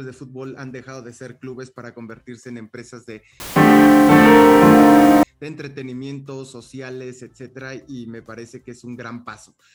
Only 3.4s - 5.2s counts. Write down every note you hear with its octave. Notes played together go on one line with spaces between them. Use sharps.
D3 F3 A3 C4 G4
D3 F3 A3 C4 A4
A#4
G4
D3 F3 A3 C4 F4
D#4
D#4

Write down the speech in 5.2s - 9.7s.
entretenimiento, sociales, etcétera, y me parece que es un gran paso.